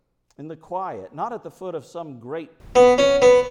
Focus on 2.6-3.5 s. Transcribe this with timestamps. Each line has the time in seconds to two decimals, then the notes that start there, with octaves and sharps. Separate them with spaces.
2.76 B3
2.98 C#4
3.22 B3